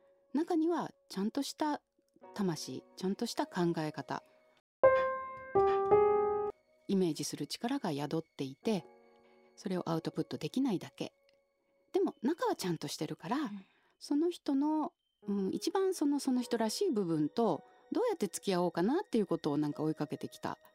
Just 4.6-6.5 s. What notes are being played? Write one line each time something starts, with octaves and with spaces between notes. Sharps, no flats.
C5
G4
G#4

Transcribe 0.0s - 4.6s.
中にはちゃんとした魂ちゃんとした考え方